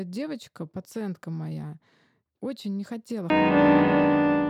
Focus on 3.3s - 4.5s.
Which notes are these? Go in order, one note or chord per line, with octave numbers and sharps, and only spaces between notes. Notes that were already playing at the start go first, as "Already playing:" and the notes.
Already playing: F#2 D#3 G#3 B3 D#4
D4
D4